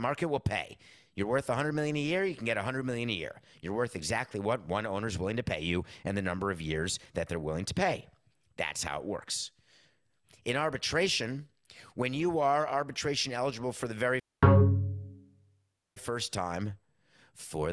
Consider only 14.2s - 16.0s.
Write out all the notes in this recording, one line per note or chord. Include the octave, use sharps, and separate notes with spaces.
G2 C#3